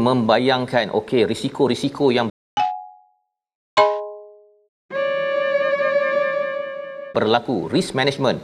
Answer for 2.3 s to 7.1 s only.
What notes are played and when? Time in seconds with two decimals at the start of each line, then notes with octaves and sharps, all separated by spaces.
2.57 F#5 G#5
3.77 G#4 D#5 G#5 B5 C6
4.92 C#5 D5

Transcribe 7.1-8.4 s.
berlaku risk management